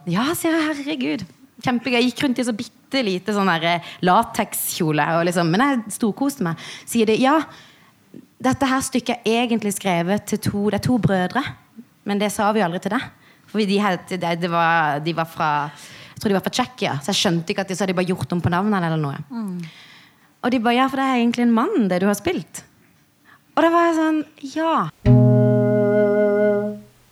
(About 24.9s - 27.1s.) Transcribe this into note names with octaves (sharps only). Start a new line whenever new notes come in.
B2 G#3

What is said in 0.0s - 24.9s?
Ja, sier jeg, herregud. Kjempegøy. Jeg gikk rundt i så bitte lite sånn eh, latekskjole. Liksom, men jeg storkoste meg. Sier de ja, dette her stykket er egentlig skrevet til to Det er to brødre, men det sa vi aldri til deg. For de, het- de, var, de var fra Jeg tror de var fra Tsjekkia, så jeg skjønte ikke at de så hadde bare gjort om på navnet. eller noe. Og de bare ja, for det er egentlig en mann, det du har spilt. Og da var jeg sånn Ja.